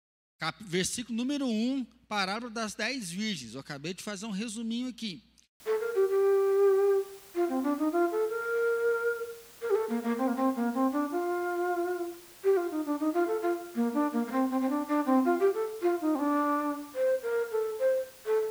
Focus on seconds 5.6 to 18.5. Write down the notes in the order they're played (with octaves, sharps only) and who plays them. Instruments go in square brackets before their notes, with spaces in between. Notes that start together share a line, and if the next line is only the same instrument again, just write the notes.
[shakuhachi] A4
A#4
G4
G4
F4
C4
D4
D#4
F4
A4
A#4
A#4
G4
A4
A#3
A#3
C4
A#3
C4
A#3
C4
D4
F4
G4
F4
D#4
D4
D#4
F4
A4
F4
A#3
D4
A#3
A#3
C4
C4
C4
D4
D4
C4
F4
G4
A4
F4
D#4
C4
D4
C5
A#4
A4
C5
A4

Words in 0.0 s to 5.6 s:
cap, versículo número 1, parábola das dez virgens. Eu acabei de fazer um resuminho aqui.